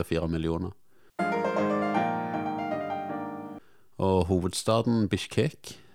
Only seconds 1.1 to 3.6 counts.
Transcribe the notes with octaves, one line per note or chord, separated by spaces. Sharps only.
G2 F3 G#3 F5
A#4
C5
G#2 D#3 G#3 C5
D5
F5
A#2 F3 A#3 D#4 G5
G#2 D#3 A#3 D#4 G5
G5
F5
G2 D3 G3 D#5
F5
G5
G#2 D#3 A#3 D4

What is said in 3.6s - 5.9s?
Og hovedstaden Bishkek